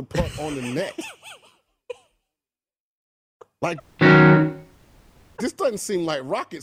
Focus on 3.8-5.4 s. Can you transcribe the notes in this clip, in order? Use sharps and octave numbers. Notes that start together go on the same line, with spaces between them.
D#3 F#3 C#4 F#4